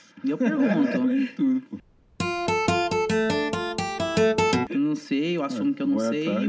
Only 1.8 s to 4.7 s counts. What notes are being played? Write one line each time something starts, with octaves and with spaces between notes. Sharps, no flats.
F4
A4
F4
A4
A3
D4
F4
G4
E4
A3
A4
B2